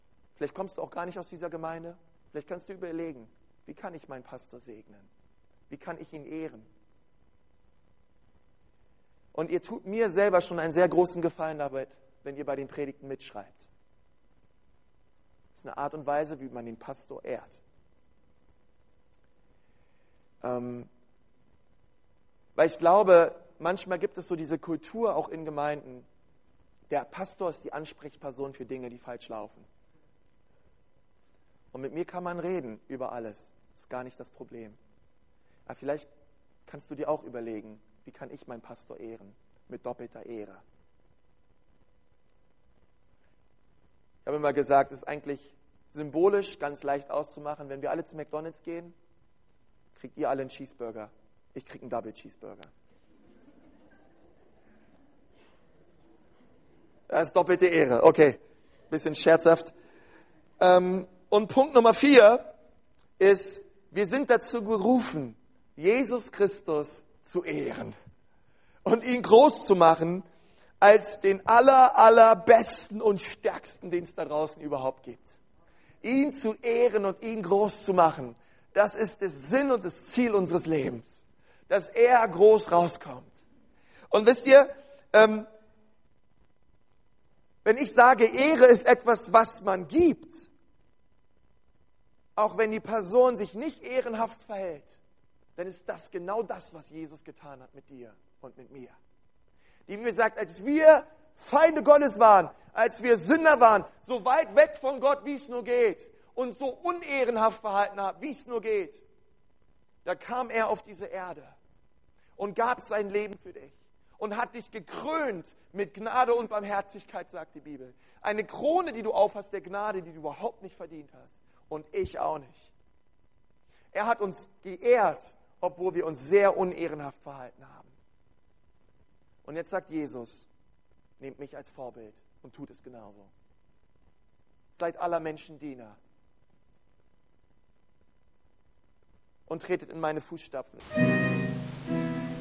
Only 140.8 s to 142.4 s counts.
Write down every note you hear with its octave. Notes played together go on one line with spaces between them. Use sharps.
C3 D#3 F#3 B3 D#5
C3 E3 B3 E4